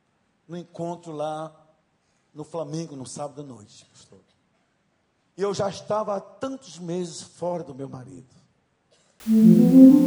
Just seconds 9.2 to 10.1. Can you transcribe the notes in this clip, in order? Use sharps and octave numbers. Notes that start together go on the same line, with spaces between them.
A3
F3
B3
C4
D4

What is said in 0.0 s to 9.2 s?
no encontro lá no Flamengo no sábado à noite, pastor. E eu já estava há tantos meses fora do meu marido.